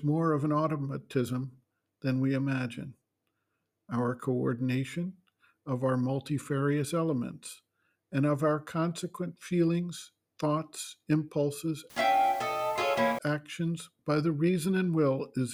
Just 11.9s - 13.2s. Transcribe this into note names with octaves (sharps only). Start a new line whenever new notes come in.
C#4 F4 E5 G5
A4 D#5
F4 G#4 A4 C#5
E3 A#3 C#4 E4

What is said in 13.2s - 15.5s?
actions by the reason and will is